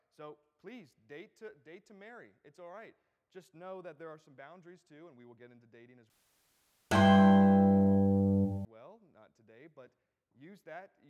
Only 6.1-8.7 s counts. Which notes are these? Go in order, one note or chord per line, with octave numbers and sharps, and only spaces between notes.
G2 E4 G5 C6